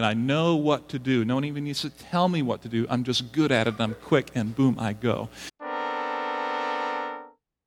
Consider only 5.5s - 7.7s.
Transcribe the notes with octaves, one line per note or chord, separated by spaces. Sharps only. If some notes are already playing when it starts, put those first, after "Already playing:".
B3 C4 D4 A4 A#4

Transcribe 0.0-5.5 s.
And I know what to do. No one even needs to tell me what to do. I'm just good at it. I'm quick, and boom, I go.